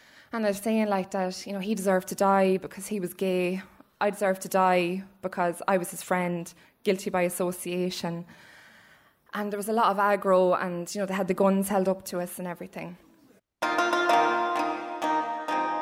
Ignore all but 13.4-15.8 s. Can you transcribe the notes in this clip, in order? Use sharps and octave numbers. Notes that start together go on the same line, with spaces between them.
D#3 A#3 D#4 F4
F4
F4
D#3 A#3 D#4 F4
D#3 A#3 D#4
D#3 A#3 D#4
F3 G#3 C4 D#4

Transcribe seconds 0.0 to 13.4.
And they're saying like that, you know, he deserved to die because he was gay. I deserved to die because I was his friend, guilty by association. And there was a lot of aggro, and you know they had the guns held up to us and everything.